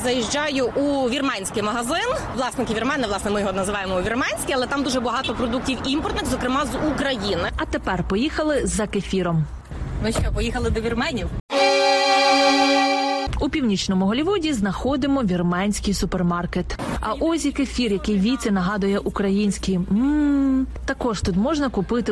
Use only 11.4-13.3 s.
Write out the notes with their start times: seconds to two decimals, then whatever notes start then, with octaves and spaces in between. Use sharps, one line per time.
11.52 C#4 G4 G5 G#5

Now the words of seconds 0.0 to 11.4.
заїжджаю у вірменський магазин. Власники вірмени, власне, ми його називаємо вірменський, але там дуже багато продуктів імпортних, зокрема з України. А тепер поїхали за кефіром. Ви що, поїхали до вірменів?